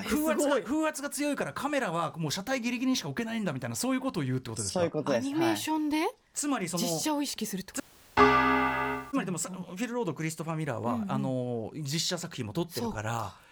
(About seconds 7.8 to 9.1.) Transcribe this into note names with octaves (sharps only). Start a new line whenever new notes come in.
C2 G#4 D6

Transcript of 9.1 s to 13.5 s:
つまりでもさフィル・ロードクリストファー・ミラーは、うんうん。あの実写作品も撮ってるから